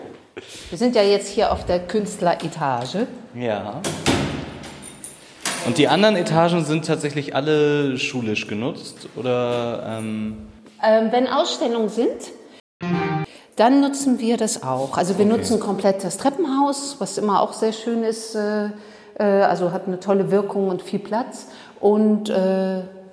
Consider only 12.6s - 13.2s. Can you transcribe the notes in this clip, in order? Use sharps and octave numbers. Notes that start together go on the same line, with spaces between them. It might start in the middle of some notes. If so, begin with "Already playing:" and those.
F3
D#3 G4